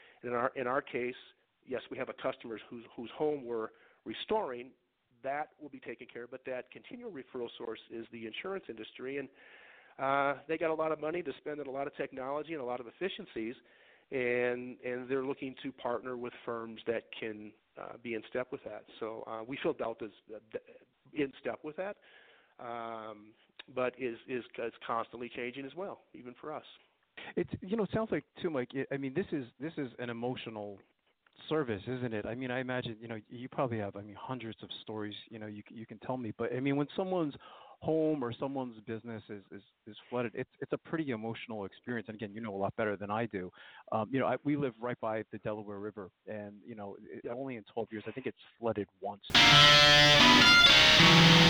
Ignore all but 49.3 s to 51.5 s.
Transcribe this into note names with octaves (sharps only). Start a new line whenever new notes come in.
D3 A#3
D3
D2 B3
F5
D#4 C#5
E3 F#3